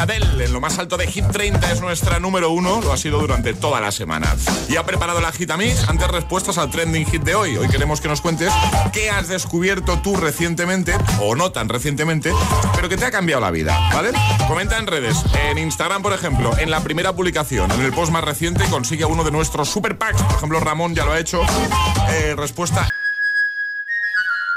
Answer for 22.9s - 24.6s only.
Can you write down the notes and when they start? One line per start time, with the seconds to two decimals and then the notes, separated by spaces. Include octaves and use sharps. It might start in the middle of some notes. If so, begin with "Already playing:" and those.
Already playing: G#6
23.89 A#6
24.02 G#6
24.16 F#6
24.29 F6